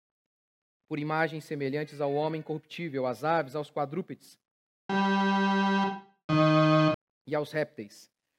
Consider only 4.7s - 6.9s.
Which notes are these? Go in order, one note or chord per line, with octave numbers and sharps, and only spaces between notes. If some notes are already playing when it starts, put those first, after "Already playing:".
G3
D#3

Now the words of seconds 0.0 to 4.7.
por imagens semelhantes ao homem corruptível, às aves, aos quadrúpedes